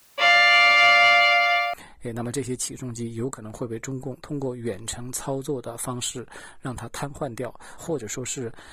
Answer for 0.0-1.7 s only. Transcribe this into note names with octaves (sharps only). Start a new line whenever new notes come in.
D5 F5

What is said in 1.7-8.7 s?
诶，那么这些起重机有可能会被中共通过远程操作的方式让它瘫痪掉，或者说是